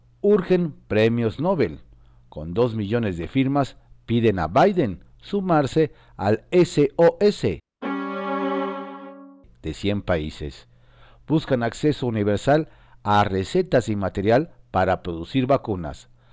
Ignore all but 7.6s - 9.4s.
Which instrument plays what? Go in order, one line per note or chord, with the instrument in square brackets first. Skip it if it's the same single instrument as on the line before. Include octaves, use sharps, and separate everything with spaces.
[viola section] G3 C#4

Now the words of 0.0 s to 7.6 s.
Urgen premios Nobel. Con dos millones de firmas piden a Biden sumarse al SOS